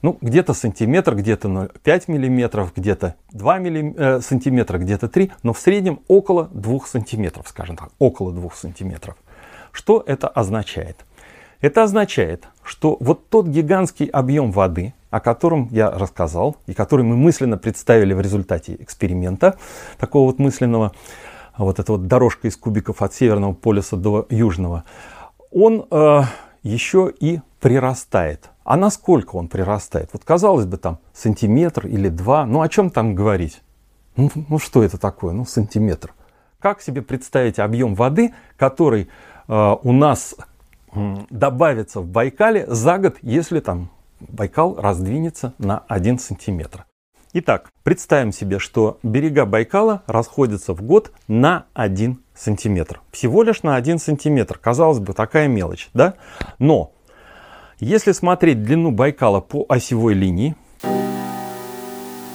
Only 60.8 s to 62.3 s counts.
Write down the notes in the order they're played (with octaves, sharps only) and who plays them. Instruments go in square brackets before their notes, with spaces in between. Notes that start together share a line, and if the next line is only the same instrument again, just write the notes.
[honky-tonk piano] B2 G3 B3 D#4 G4